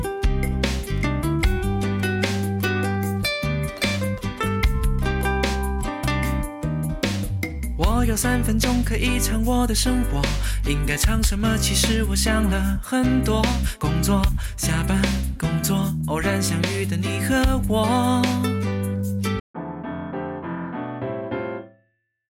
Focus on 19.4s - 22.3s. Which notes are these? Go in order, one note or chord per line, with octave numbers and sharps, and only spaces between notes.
E2 D3 F3 A3 E4
F1 F2 D3 A3
F2 D3 A3 C4 G4
F1 F2 E3
B2 A3 D4
A2 G3 C4 E4
A2 G3 C4 F4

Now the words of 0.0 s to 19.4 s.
有三分钟可以唱我的生活，应该唱什么？其实我想了很多。工作，下班，工作，偶然相遇的你和我。